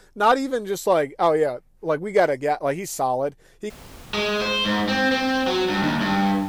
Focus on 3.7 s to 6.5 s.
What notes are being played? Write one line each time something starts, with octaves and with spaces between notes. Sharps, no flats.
G#3
C5
G#2
C4
C4
F#3
G2
D#2
G2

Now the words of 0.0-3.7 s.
Not even just like, oh yeah, like we got to get like he's solid, he